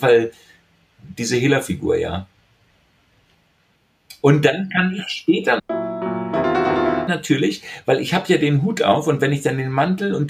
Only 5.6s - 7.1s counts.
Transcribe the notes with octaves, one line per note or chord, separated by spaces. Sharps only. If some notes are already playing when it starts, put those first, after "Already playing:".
A#2 F#3 E4
A#2 F#3
E2 C3 D#3 E4
F4
F#4
E2 C3 D#3 F#4
F4
E4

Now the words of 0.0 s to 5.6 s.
Fall diese Hehlerfigur, ja. Und dann kann ich später